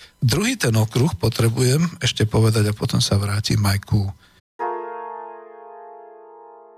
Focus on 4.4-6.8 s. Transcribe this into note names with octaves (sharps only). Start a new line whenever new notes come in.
A3 F4 G#4 A#4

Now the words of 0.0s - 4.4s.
Druhý ten okruh potrebujem ešte povedať a potom sa vrátim aj ku,